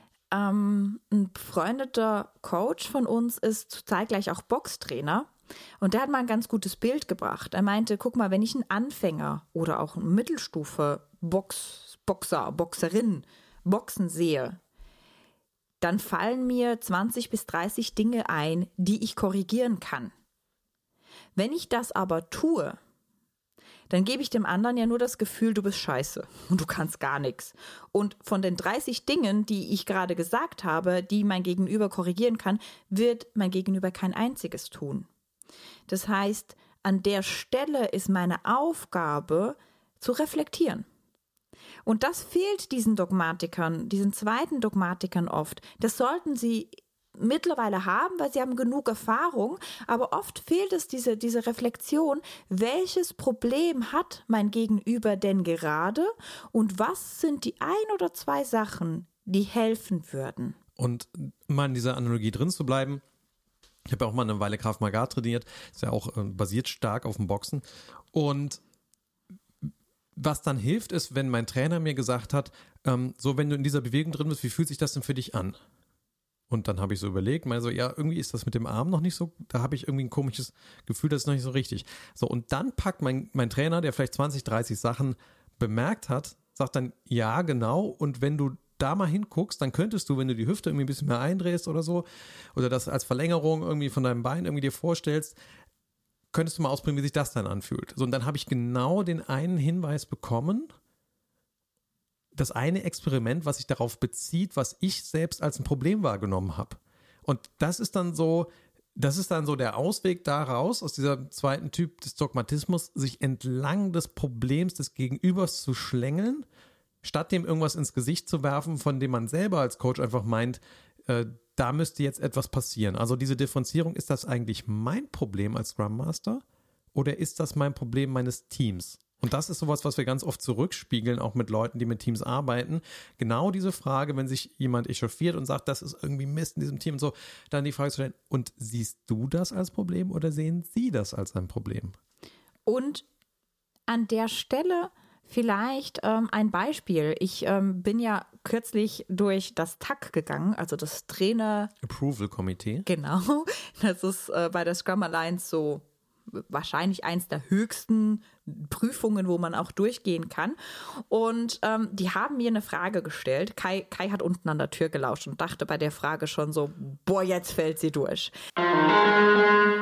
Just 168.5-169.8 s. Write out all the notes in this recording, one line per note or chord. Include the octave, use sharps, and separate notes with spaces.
F3
D#3
G#3
G#3
G#3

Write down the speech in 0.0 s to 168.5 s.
ähm, ein befreundeter Coach von uns ist zeitgleich auch Boxtrainer. Und der hat mal ein ganz gutes Bild gebracht. Er meinte, guck mal, wenn ich einen Anfänger oder auch einen Mittelstufe Box, Boxer, Boxerin Boxen sehe, dann fallen mir 20 bis 30 Dinge ein, die ich korrigieren kann. Wenn ich das aber tue, dann gebe ich dem anderen ja nur das Gefühl, du bist scheiße und du kannst gar nichts. Und von den 30 Dingen, die ich gerade gesagt habe, die mein Gegenüber korrigieren kann, wird mein Gegenüber kein einziges tun. Das heißt, an der Stelle ist meine Aufgabe zu reflektieren. Und das fehlt diesen Dogmatikern, diesen zweiten Dogmatikern oft. Das sollten sie mittlerweile haben, weil sie haben genug Erfahrung, aber oft fehlt es diese, diese Reflexion, welches Problem hat mein Gegenüber denn gerade und was sind die ein oder zwei Sachen, die helfen würden. Und mal in dieser Analogie drin zu bleiben, ich habe ja auch mal eine Weile Kraft Maga trainiert, ist ja auch äh, basiert stark auf dem Boxen und was dann hilft, ist, wenn mein Trainer mir gesagt hat, ähm, so wenn du in dieser Bewegung drin bist, wie fühlt sich das denn für dich an? Und dann habe ich so überlegt, meine so, ja, irgendwie ist das mit dem Arm noch nicht so, da habe ich irgendwie ein komisches Gefühl, das ist noch nicht so richtig. So, und dann packt mein, mein Trainer, der vielleicht 20, 30 Sachen bemerkt hat, sagt dann, ja, genau, und wenn du da mal hinguckst, dann könntest du, wenn du die Hüfte irgendwie ein bisschen mehr eindrehst oder so, oder das als Verlängerung irgendwie von deinem Bein irgendwie dir vorstellst, könntest du mal ausprobieren, wie sich das dann anfühlt. So, und dann habe ich genau den einen Hinweis bekommen, das eine Experiment, was sich darauf bezieht, was ich selbst als ein Problem wahrgenommen habe. Und das ist dann so, das ist dann so der Ausweg daraus, aus dieser zweiten Typ des Dogmatismus, sich entlang des Problems des Gegenübers zu schlängeln, statt dem irgendwas ins Gesicht zu werfen, von dem man selber als Coach einfach meint, äh, da müsste jetzt etwas passieren. Also diese Differenzierung, ist das eigentlich mein Problem als Scrum Master oder ist das mein Problem meines Teams? Und das ist sowas, was wir ganz oft zurückspiegeln, auch mit Leuten, die mit Teams arbeiten. Genau diese Frage, wenn sich jemand echauffiert und sagt, das ist irgendwie Mist in diesem Team und so, dann die Frage zu stellen, und siehst du das als Problem oder sehen sie das als ein Problem? Und an der Stelle vielleicht ähm, ein Beispiel. Ich ähm, bin ja kürzlich durch das TAC gegangen, also das Trainer Approval Komitee. Genau, das ist äh, bei der Scrum Alliance so wahrscheinlich eins der höchsten Prüfungen, wo man auch durchgehen kann. Und ähm, die haben mir eine Frage gestellt. Kai, Kai hat unten an der Tür gelauscht und dachte bei der Frage schon so, boah, jetzt fällt sie durch.